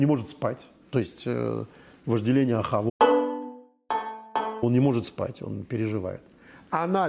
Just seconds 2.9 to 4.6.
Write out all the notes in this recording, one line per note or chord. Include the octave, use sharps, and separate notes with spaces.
B3 D4
A3
A3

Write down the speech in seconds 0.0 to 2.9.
не может спать. То есть э, вожделение Ахава,